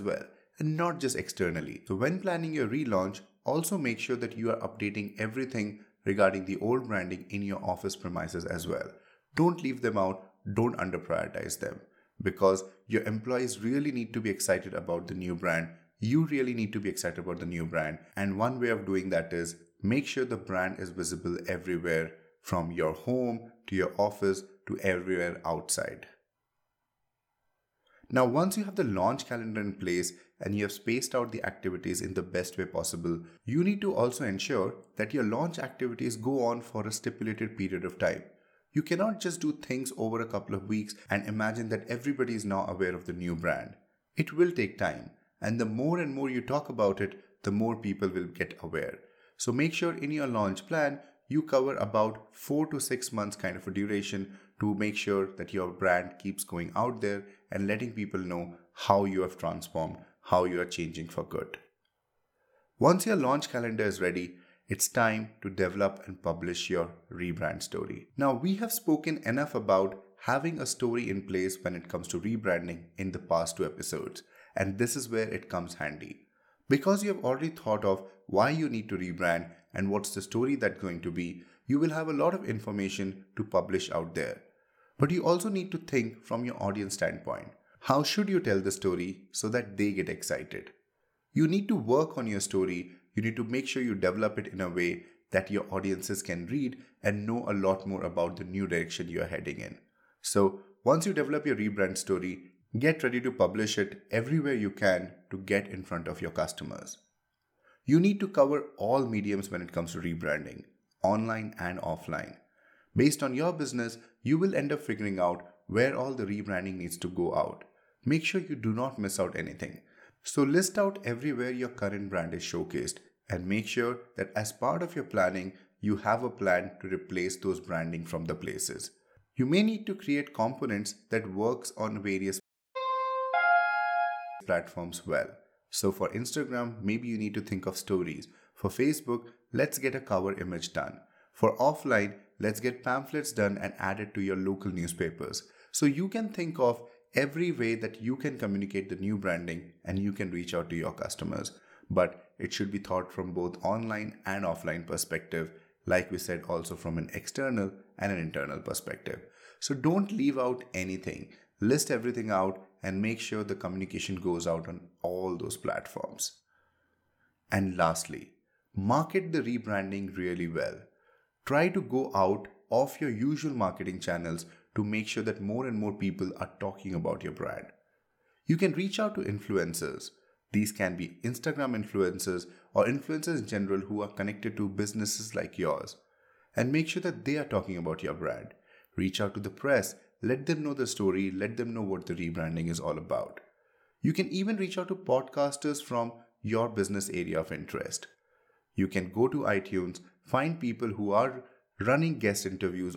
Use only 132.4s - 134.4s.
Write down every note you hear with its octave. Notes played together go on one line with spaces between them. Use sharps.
C5
F5 G#5